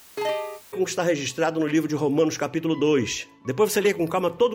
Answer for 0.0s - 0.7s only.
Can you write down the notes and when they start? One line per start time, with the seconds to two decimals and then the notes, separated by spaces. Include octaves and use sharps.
0.17 G#4
0.21 A5
0.25 D#5
0.29 G4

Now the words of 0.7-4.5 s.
com o que está registrado no livro de Romanos, capítulo 2. Depois você lê com calma todo